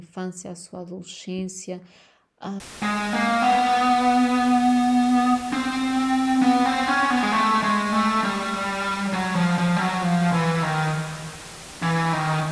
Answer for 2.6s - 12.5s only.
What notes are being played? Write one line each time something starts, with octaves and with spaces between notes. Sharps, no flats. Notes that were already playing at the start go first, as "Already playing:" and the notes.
G#3
A#3
B3
C4
B3
C4
C#4
B3
G#3
A3
G#3
A3
G3
F#3
F3
F3
G3
F#3
F3
E3
D#3
E3
D#3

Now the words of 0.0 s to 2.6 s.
infância à sua adolescência.